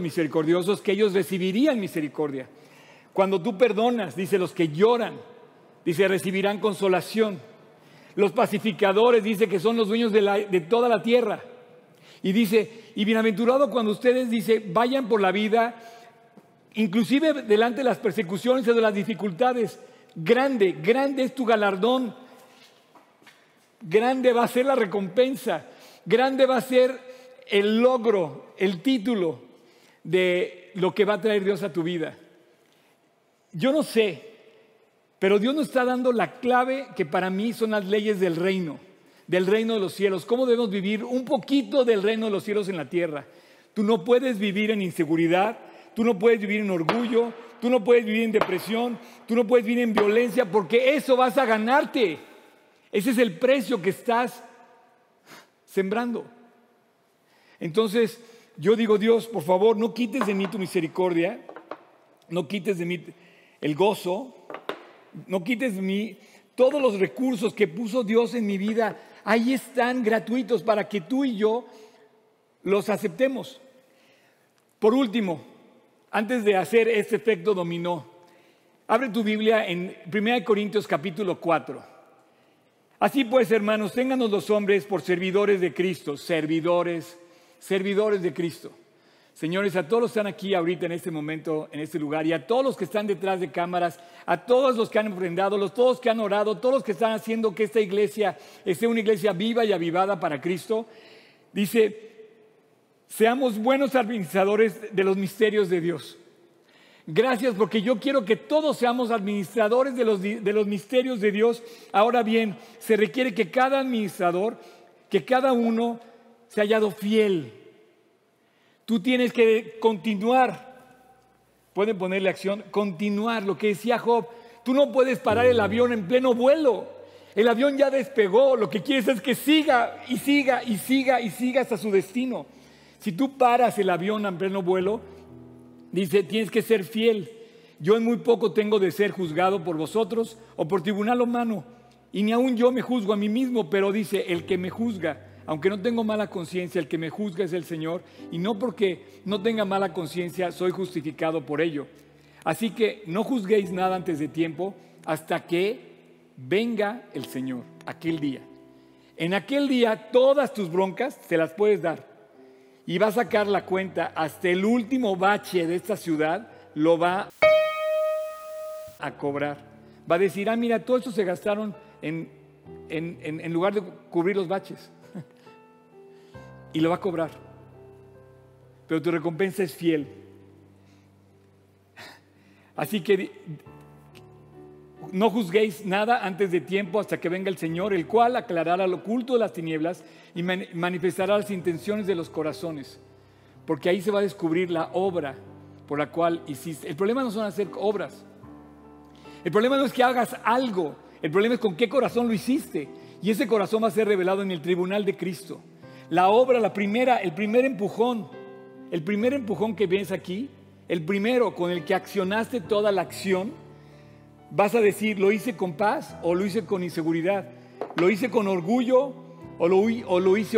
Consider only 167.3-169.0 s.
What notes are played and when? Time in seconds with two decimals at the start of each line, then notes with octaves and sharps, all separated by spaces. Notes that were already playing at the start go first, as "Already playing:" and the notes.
167.42 D#5 C#7